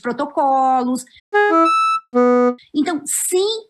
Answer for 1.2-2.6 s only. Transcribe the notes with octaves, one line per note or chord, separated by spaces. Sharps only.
G#4
E4
E6
B3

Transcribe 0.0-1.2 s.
protocolos.